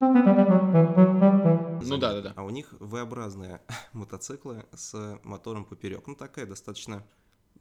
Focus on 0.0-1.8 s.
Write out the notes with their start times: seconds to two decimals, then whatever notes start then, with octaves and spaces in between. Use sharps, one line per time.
0.02 C4
0.15 B3
0.26 G3
0.37 G3
0.50 F#3
0.74 E3
0.97 F#3
1.21 G3
1.45 E3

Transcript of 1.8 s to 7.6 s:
мгм. Ну да, да, да. А у них V-образные мотоциклы с мотором поперек. Ну, такая достаточно